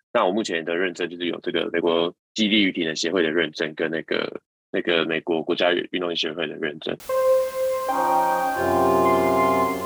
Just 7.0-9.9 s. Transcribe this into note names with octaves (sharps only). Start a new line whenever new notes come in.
C5
F3 C#4 D#4 G5
F#2 C3 F4
C6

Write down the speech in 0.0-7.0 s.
那我目前的认证就是有这个美国基地与体能协会的认证，跟那个那个美国国家运动协会的认证。